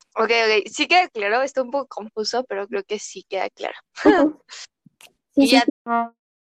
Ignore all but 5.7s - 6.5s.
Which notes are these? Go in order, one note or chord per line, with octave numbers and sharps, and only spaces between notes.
A#3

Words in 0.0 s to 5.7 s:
Ok, ok, sí queda claro, está un poco confuso, pero creo que sí queda claro. Sí, Y sí, ya sí.